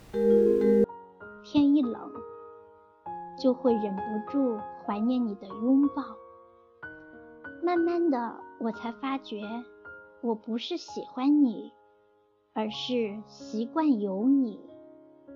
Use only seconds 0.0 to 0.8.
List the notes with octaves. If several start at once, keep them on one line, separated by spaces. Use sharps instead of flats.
G#3 G4 A#4
F4
G#4
C4
G#3 G4 A#4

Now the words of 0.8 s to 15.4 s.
天一冷，就会忍不住怀念你的拥抱。慢慢的，我才发觉，我不是喜欢你。而是习惯有你。